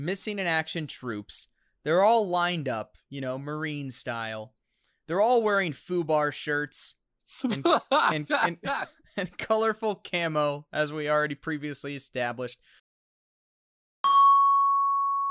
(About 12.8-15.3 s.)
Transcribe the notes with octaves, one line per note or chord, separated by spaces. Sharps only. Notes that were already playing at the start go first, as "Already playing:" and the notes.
C#6